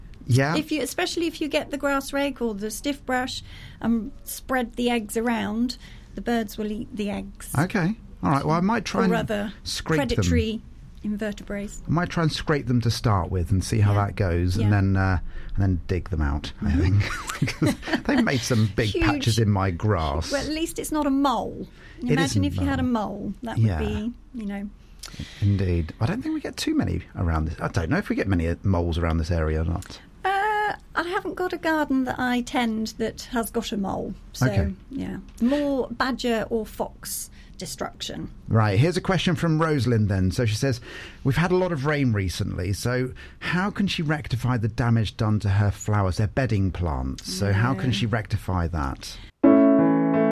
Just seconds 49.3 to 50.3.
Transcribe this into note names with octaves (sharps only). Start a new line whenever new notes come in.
A3 C#4 E4
E3
A3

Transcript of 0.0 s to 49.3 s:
Yeah. if you especially if you get the grass rake or the stiff brush and spread the eggs around the birds will eat the eggs okay. All right. Well, I might try or and them. predatory invertebrates I might try and scrape them to start with and see how Yeah. that goes, Yeah. and then uh, and then dig them out. I think 'Cause they've made some big Huge- patches in my grass. well at least it's not a mole imagine if you had a mole. mole that Yeah. would be you know Indeed, I don't think we get too many around this. I don't know if we get many uh, moles around this area or not. uh, I haven't got a garden that I tend that has got a mole so Okay. yeah more badger or fox destruction Right, here's a question from Rosalind then. So she says, We've had a lot of rain recently, so how can she rectify the damage done to her flowers? They're bedding plants, so how can she rectify that?